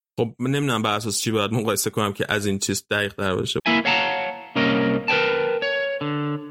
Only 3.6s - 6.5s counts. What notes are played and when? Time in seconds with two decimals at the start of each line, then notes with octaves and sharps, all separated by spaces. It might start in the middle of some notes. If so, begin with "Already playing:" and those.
3.66 A#3 E4 E5 G#5
3.85 C#5 F5 F#5 A5 A#5
4.56 C2 A#3 C#4 A#4 D#5
5.08 A#4 B4 C#5 G5 A5
5.62 C#5
6.01 D3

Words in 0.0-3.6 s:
خب نمی‌دونم بر اساس چی باید مقایسه کنم که از این چیز دقیق تر باشه